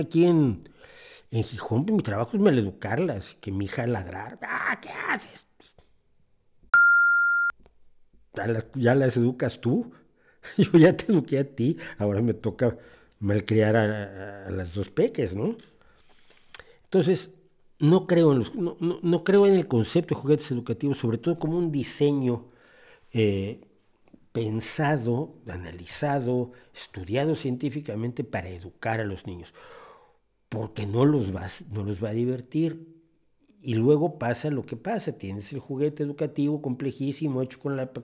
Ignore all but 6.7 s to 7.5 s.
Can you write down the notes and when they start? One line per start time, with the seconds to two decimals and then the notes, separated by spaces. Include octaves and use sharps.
6.74 F6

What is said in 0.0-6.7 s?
aquí en, en Gijón, mi trabajo es mal educarlas, que mi hija ladrar. Ah, ¿qué haces?